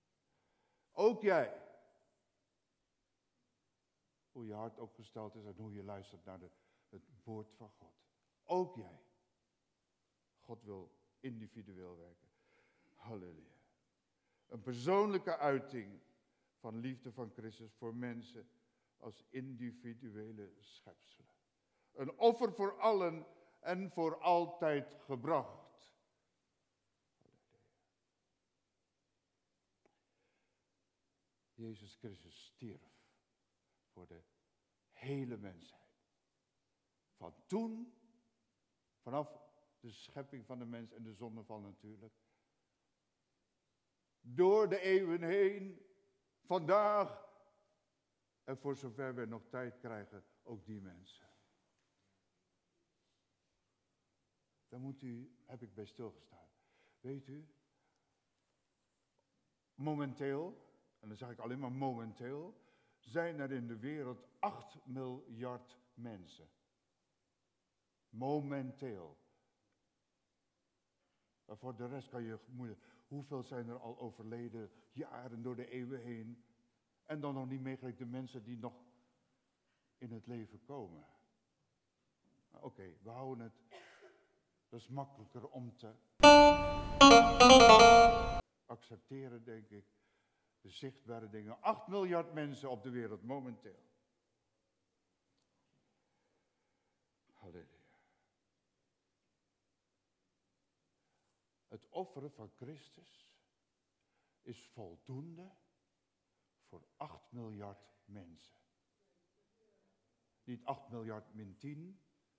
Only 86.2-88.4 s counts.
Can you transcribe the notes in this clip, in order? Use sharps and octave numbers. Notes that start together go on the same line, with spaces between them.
D4
C#4
A#3
B3
C4
A#3
A3
A#3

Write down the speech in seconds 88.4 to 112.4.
accepteren, denk ik. De zichtbare dingen. 8 miljard mensen op de wereld momenteel. Halleluja. Het offeren van Christus is voldoende voor 8 miljard mensen. Niet 8 miljard min 10,